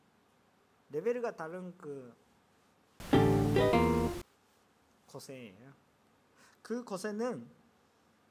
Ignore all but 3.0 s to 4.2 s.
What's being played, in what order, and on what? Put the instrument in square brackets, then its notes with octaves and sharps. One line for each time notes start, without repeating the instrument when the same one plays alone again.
[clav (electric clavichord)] A1 D3 [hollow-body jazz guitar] C#4 G4 A4
[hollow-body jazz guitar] G4 B4 D#5
[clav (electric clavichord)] E2 A#3 [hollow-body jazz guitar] F4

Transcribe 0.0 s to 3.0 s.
레벨가 다른 그